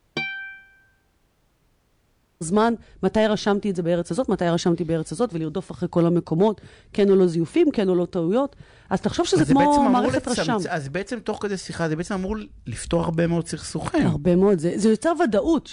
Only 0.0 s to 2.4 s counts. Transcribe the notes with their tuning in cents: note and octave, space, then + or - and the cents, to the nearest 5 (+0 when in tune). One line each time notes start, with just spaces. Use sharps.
G5 -5